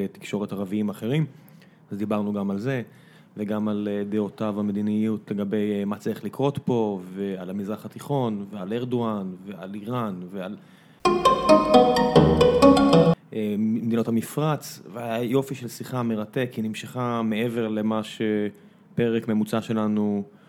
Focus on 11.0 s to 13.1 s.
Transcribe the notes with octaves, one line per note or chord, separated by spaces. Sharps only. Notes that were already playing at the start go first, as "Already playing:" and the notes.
F4
C5
D#4
B3
A#5
D#2
B4
C#4
F5
E3